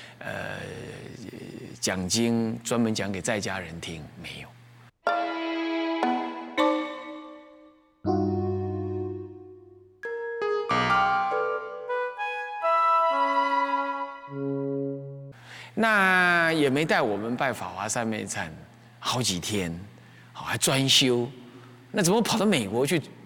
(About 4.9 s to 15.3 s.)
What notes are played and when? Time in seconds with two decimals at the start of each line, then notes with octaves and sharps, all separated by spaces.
5.07 E4 G#4 D5 F5
6.03 B3
6.58 D#4 C5 D5 A5 C#6 D6
8.04 G2 D#4 F4 F#4
10.03 A#4 G#6
10.42 G#4
10.69 B1 D6
10.90 G5 C6 D6 F6
11.31 A4 B4 D5
11.89 B4
12.19 G#5
12.63 E5 B5
13.12 C#4
14.30 C#3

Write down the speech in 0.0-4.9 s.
呃讲经，专门讲给在家人听没有，